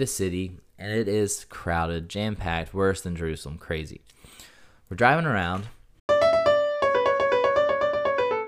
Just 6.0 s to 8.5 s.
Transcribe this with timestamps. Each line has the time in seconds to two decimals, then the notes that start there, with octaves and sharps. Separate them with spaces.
6.09 D5
6.22 E5
6.33 E5
6.46 D5
6.82 C#5
6.95 B4
7.06 C#5
7.20 C#5
7.32 B4
7.44 C#5
7.56 D5
7.69 C#5
7.81 D5
7.93 D5
8.05 C#5
8.18 B4
8.31 A4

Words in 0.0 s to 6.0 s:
city and it is crowded, jam packed, worse than Jerusalem, crazy. We're driving around,